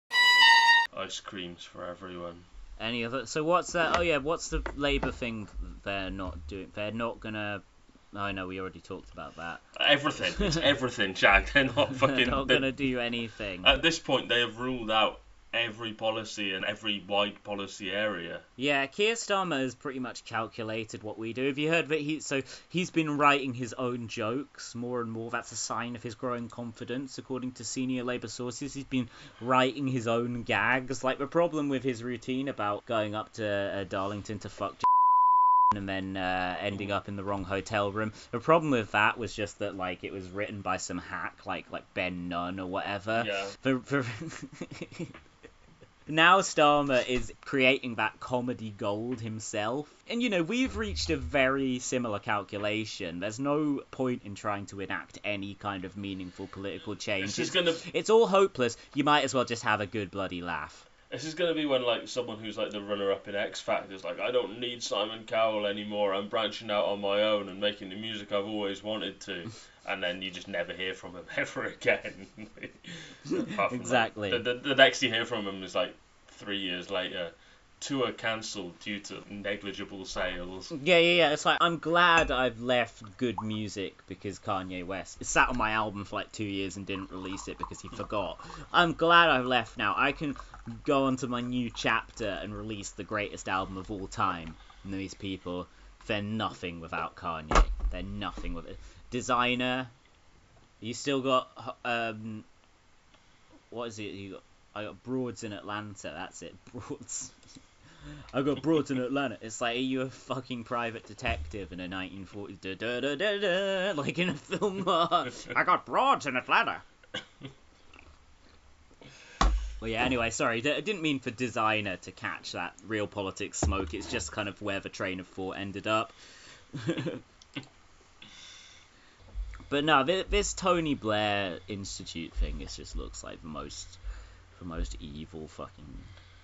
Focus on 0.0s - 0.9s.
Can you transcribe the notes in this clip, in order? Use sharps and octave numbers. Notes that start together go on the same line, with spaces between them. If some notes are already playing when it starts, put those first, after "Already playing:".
B5
A#5